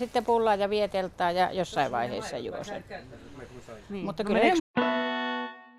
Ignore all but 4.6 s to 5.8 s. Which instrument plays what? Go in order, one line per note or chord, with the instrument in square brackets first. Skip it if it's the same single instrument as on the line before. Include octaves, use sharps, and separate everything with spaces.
[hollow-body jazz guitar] B3 [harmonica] F#4 A5 [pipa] B4 E5